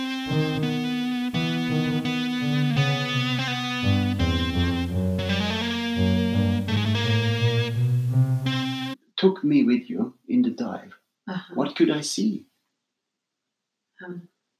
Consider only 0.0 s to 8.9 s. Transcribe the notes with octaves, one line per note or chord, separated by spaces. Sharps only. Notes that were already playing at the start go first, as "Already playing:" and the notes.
Already playing: C4
D#3
B3
E3 B3
D#3
B3
D3
A#3
C#3 B3
C3
C4
B3
G2
E2 C4
F2
F#2
F#3
G3
G#3
A3
A#3
F#2
G2
G#2 A3
G#3
A3
A#3
A2
A#2
B2
C3
C4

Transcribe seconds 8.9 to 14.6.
took me with you in the dive. Uh-huh. What could I see? Um,